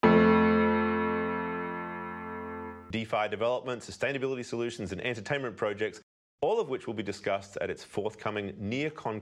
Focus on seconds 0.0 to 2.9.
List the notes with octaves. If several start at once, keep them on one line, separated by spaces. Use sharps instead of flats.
F2 A3